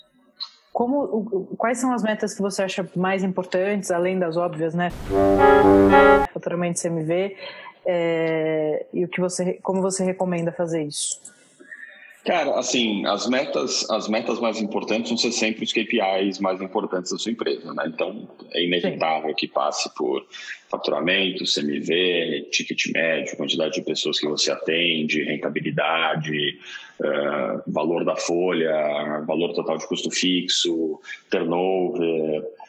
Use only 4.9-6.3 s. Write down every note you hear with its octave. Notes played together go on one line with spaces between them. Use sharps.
G2
G3 C#4 G#4
G2
G3 C#4 G#4